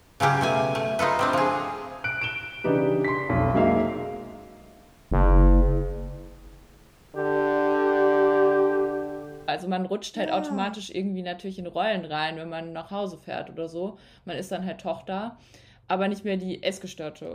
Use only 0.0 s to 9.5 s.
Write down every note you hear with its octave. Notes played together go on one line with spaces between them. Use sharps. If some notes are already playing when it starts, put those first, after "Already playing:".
C#3 F#3 C#4 G4
B2 A3 G#5
A3
D#4 F4 A4 B4
G3 C4 D4
F3 G#4
F#6 D7
D7 E7 G7
C#3 E3 D4 D#4 G4 B4
C6 B6
F1 B1
F#3 G#3 A#3 D#4 E5 F5
F#1
D3 G4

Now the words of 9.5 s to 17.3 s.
Also man rutscht halt ja. automatisch irgendwie natürlich in Rollen rein, wenn man nach Hause fährt oder so. Man ist dann halt Tochter, aber nicht mehr die Essgestörte